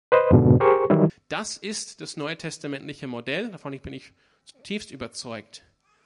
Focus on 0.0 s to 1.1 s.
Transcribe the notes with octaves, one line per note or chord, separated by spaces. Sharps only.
B4 C5 D#5
F2 G#2 B2 D3
G4 G#4 A#4 C5 C#6
D#3 E3 F#3 G3 E4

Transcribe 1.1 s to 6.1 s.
Das ist das neue testamentliche Modell, davon bin ich zutiefst überzeugt.